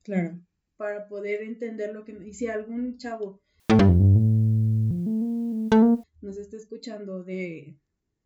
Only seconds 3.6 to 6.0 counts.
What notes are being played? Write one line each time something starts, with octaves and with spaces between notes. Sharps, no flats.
A2
G2
F2
G2
A2
F3
A3
A#3
A3
A3
A#3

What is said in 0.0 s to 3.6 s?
Claro. Para poder entender lo que... Y si algún chavo